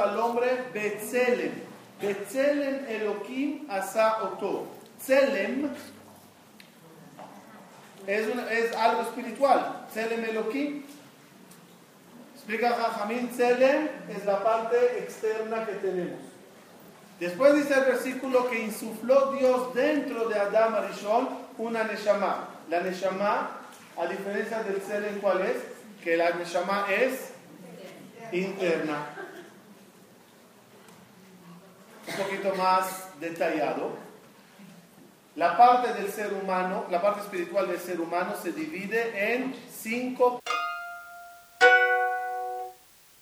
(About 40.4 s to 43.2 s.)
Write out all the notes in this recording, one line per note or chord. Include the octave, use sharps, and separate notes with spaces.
F5 D#6
F#4 B4 F#5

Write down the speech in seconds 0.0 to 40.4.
al hombre Betzelem. Betzelem Elohim asa oto. Tzelem es, algo espiritual. Tzelem Elohim Explica Jajamín, Selem es la parte externa que tenemos. Después dice el versículo que insufló Dios dentro de Adam Arishon una Neshama. La Neshama, a diferencia del Selem, ¿cuál es? Que la Neshama es interna. Un poquito más detallado. La parte del ser humano, la parte espiritual del ser humano se divide en cinco